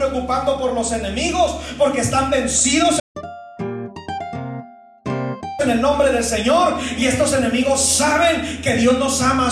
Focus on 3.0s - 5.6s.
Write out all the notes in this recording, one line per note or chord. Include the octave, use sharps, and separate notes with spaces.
D5
F5
A#2 G3 A#3
A#5
G5
F5
C3 A#3
C3 G3 A#3 C5
G5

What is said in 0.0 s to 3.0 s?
preocupando por los enemigos porque están vencidos